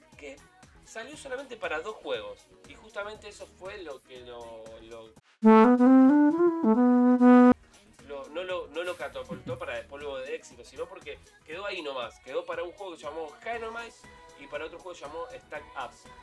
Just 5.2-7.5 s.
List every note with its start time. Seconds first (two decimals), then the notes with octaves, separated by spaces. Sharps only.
5.43 A3
5.64 B3
5.78 B3
5.86 C4
6.10 D4
6.32 E4
6.39 F4
6.48 E4
6.64 A3
6.75 B3
7.19 B3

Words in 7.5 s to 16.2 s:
no, lo, no lo catapultó para después luego de éxito, sino porque quedó ahí nomás. Quedó para un juego que llamó Dynamite y para otro juego que llamó Stack Up.